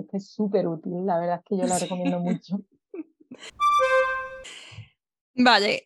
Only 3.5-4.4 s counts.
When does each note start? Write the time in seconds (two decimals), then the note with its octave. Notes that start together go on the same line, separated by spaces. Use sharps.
3.61 D6
3.71 D6
3.81 C5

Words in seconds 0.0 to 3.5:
Es súper útil. La verdad es que yo la recomiendo mucho.